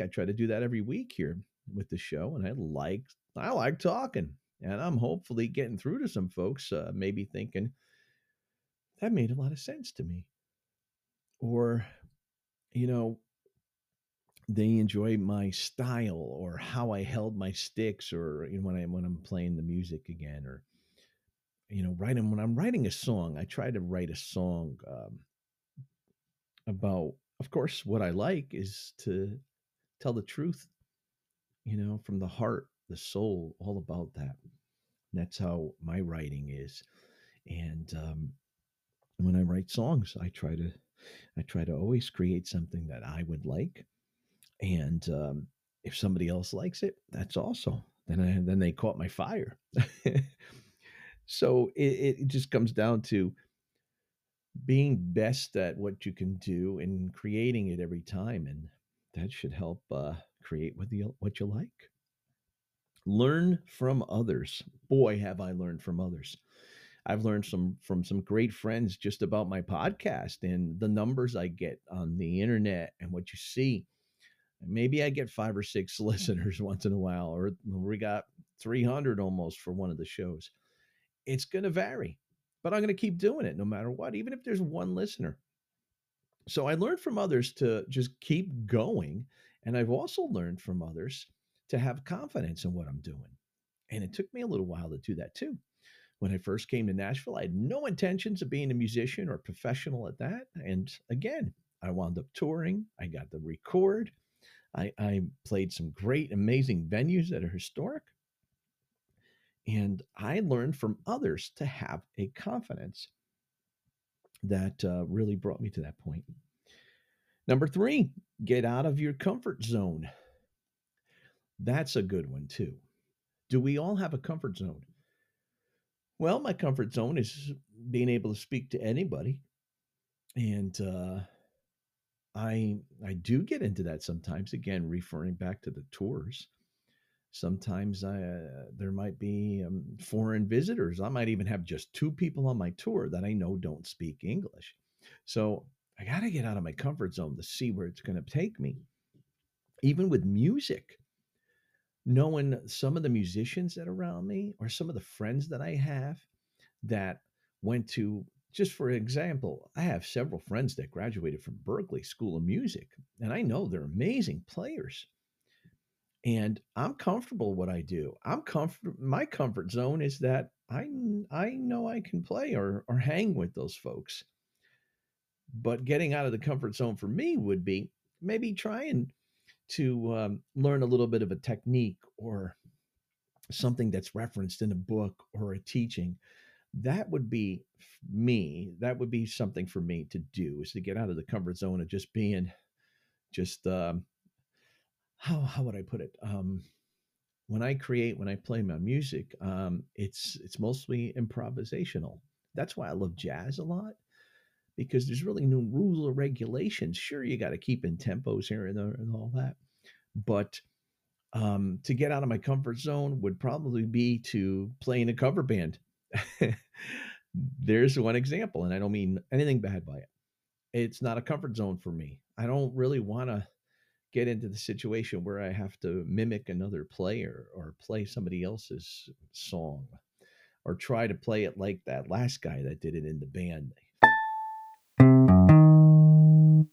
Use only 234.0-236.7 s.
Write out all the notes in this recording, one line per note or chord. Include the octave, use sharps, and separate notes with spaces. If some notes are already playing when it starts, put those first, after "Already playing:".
A5
C3
F#2
D#3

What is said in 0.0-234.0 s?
I try to do that every week here with the show, and I like I like talking and I'm hopefully getting through to some folks, uh, maybe thinking, that made a lot of sense to me. Or, you know, they enjoy my style or how I held my sticks or you know, when I when I'm playing the music again or you know writing when I'm writing a song I try to write a song um, about of course what I like is to tell the truth you know from the heart the soul all about that and that's how my writing is and um, when I write songs I try to I try to always create something that I would like and um, if somebody else likes it, that's also then I, then they caught my fire. so it, it just comes down to being best at what you can do and creating it every time, and that should help uh, create what you what you like. Learn from others. Boy, have I learned from others. I've learned some from some great friends just about my podcast and the numbers I get on the internet and what you see maybe I get five or six listeners once in a while, or we got 300 almost for one of the shows. It's going to vary, but I'm going to keep doing it no matter what, even if there's one listener. So I learned from others to just keep going. And I've also learned from others to have confidence in what I'm doing. And it took me a little while to do that too. When I first came to Nashville, I had no intentions of being a musician or professional at that. And again, I wound up touring. I got to record. I, I played some great, amazing venues that are historic. And I learned from others to have a confidence that uh, really brought me to that point. Number three, get out of your comfort zone. That's a good one, too. Do we all have a comfort zone? Well, my comfort zone is being able to speak to anybody and uh, I I do get into that sometimes. Again, referring back to the tours. Sometimes I uh, there might be um, foreign visitors. I might even have just two people on my tour that I know don't speak English. So I got to get out of my comfort zone to see where it's going to take me. Even with music, knowing some of the musicians that are around me or some of the friends that I have that went to just for example, I have several friends that graduated from Berklee School of Music, and I know they're amazing players. And I'm comfortable what I do. I'm comfort. My comfort zone is that I I know I can play or or hang with those folks. But getting out of the comfort zone for me would be maybe trying to um, learn a little bit of a technique or something that's referenced in a book or a teaching that would be me that would be something for me to do is to get out of the comfort zone of just being just um how how would i put it? Um when i create when i play my music um it's it's mostly improvisational. That's why i love jazz a lot because there's really no rules or regulations sure you got to keep in tempos here and, there and all that but um, to get out of my comfort zone would probably be to play in a cover band there's one example, and I don't mean anything bad by it. It's not a comfort zone for me. I don't really want to get into the situation where I have to mimic another player or play somebody else's song or try to play it like that last guy that did it in the band.